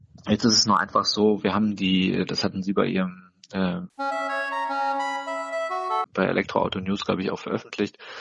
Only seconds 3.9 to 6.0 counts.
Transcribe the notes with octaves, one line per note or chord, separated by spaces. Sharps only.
C#4
E5
C#5
A#5
C#4
B5
E5
E5
F#4
A4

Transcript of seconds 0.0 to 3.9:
jetzt ist es nur einfach so, wir haben die, das hatten Sie bei Ihrem äh,